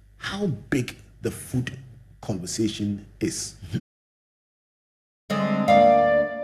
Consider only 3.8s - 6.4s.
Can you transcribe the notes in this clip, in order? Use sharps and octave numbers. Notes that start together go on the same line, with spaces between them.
D3 G#3 C4
D2 A#3 D5 F5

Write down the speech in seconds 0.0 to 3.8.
how big the food conversation is.